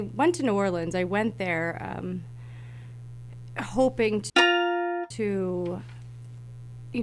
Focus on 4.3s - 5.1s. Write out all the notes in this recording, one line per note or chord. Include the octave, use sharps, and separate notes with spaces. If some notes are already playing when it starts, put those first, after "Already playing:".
F4 A#5